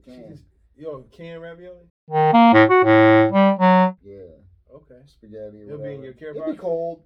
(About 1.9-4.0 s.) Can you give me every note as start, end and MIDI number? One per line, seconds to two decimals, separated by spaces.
2.10 2.30 51
2.33 2.51 58
2.53 2.63 45
2.70 2.80 66
2.84 3.25 45
3.31 3.51 55
3.59 3.85 54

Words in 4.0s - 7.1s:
Yeah, Okay. spaghetti. It'll be in your care It'd be cold.